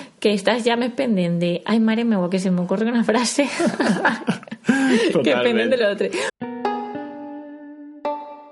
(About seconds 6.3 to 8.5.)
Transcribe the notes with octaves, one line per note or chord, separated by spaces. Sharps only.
B3 A#4
G#4
D4
D4